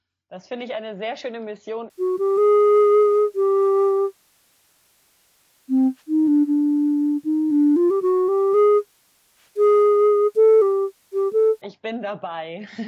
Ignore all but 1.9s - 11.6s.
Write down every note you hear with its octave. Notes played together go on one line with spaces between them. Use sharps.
F#4
G4
G#4
G4
C4
D#4
D4
D4
D#4
D4
F4
G4
F#4
G4
G#4
G#4
A4
G4
G4
A4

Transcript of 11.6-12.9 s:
Ich bin dabei.